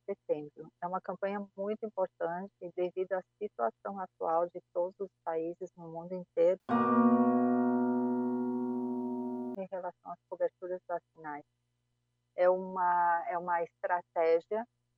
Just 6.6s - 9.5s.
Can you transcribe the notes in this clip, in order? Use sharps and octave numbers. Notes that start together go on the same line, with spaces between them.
B2 A#3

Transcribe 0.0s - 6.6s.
setembro. É uma campanha muito importante devido à situação atual de todos os países no mundo inteiro